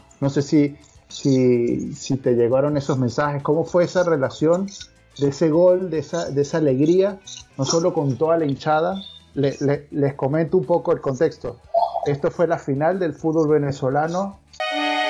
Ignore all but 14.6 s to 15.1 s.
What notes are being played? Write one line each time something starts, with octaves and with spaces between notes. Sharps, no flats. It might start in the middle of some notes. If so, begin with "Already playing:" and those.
Already playing: D#5 F#5
D4 G#4